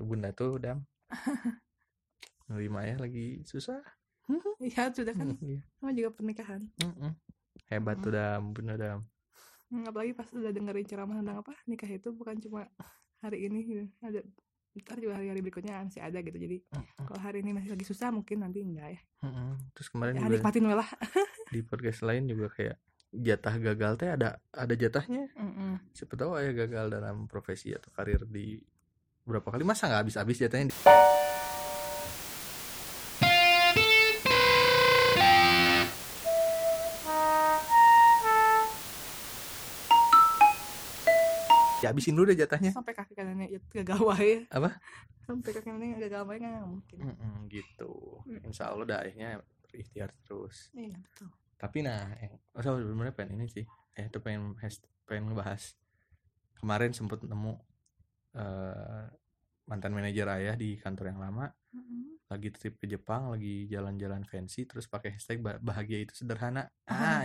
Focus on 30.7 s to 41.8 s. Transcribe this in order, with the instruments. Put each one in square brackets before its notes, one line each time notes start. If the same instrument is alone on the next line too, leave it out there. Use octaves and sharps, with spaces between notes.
[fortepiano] D5 F#5 A#5
[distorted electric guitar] F4
A4
B4 C5
F4 G5
[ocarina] E5
[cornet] D#4
A#5
A4
[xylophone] A#5
E6
G#5
E5
A#5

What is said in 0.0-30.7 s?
Bunda tuh dam nerima ya lagi susah. Iya sudah kan. Hmm, iya. sama juga pernikahan. Mm-mm. Hebat tuh dam bunda dam. Hmm, apalagi pas udah dengerin ceramah tentang apa nikah itu bukan cuma hari ini gitu. ada ntar juga hari-hari berikutnya masih ada gitu. Jadi kalau hari ini masih lagi susah mungkin nanti enggak ya, Mm-mm. terus kemarin ya juga nikmatin lah. di podcast lain juga kayak jatah gagal teh ada ada jatahnya. Mm-mm. siapa tahu ya gagal dalam profesi atau karir di berapa kali masa nggak habis-habis jatahnya?